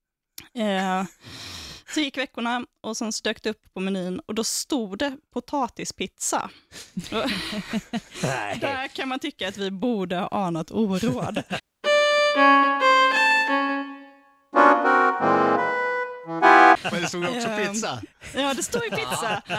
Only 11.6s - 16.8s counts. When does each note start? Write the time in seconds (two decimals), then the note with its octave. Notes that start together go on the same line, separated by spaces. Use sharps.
11.84 D5
12.37 C#4
12.81 C5
13.13 A5
13.50 C#4
14.55 A#3 B3 C#4 D4 F4 F#4
14.84 C4 F#4 A#4
15.21 A#2 E3 G#3 A#3 C4
15.57 B4
16.26 E3
16.42 B3 E4 F4 G4 F#5 G#5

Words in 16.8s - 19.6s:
Men det stod också Ehm, pizza. Ja, det stod ju pizza.